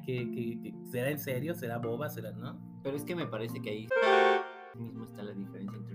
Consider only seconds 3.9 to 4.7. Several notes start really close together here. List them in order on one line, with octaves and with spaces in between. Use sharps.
C5 A#4 A3 G4 F#4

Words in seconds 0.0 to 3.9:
que, que, que- ¿será en serio? ¿Será boba? ¿Será, no? Pero es que me parece que ahí